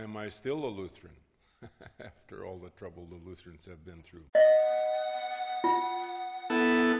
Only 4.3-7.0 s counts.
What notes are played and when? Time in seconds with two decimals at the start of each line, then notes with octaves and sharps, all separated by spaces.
4.35 D#5 F#5
5.64 F4
6.50 B3 E4 A4